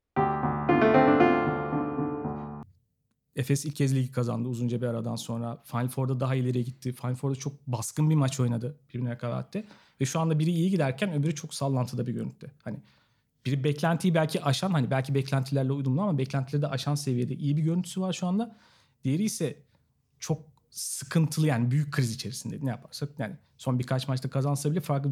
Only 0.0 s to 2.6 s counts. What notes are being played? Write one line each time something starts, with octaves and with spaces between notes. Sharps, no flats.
D2 G4
D2
D3 F4
A3
D3 C4
D4
D2 F4
D2
D3
D3
D2